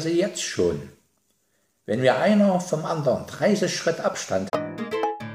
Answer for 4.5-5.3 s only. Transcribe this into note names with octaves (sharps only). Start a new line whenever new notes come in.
G#2 E3 D4 F#4 D#5
G#3 A#3
E4 A4 C5
G#5
A2 D3